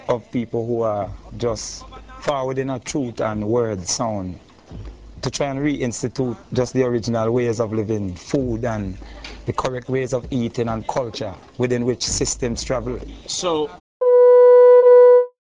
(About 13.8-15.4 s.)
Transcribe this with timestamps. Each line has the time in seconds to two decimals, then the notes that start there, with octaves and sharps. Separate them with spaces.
14.02 B4
14.83 B4